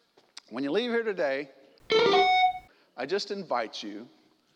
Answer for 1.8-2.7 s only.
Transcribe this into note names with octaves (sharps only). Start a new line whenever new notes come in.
A4
A#4
G4
F#5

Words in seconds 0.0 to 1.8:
when you leave here today,